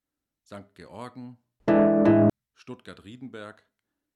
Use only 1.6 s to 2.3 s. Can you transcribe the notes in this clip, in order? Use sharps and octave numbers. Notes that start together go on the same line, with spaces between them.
E3 G#3 D4 A4 D5
A2 E3 G#3 D4